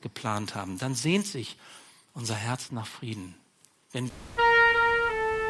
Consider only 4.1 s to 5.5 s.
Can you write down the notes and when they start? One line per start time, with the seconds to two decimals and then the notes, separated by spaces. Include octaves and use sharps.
4.39 A#4
4.74 A#4
5.10 A4